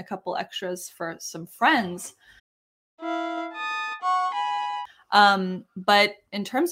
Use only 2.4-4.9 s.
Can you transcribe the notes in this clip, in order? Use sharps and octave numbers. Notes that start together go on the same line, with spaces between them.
E4 F5
A5 D#6
F#5 C#6
G#5 B5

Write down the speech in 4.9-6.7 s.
Um, but in terms